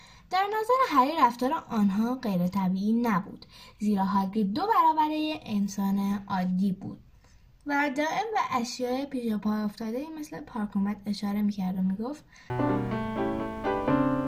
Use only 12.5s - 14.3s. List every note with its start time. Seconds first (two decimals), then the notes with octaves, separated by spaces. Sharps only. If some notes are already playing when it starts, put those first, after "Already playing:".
Already playing: B2
12.59 C4 D4
12.67 G3 A#3
12.91 A3
13.16 C#4 E4 G4
13.40 A3
13.64 D4 G4 B4
13.88 C#3 C4 D4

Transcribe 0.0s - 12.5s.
در نظر هری رفتار آنها غیر طبیعی نبود زیرا هاگرید دو برابره انسان عادی بود. و دائم به اشیاء پیش پای افتاده مثل پارکومت اشاره می‌کرد و می‌گفت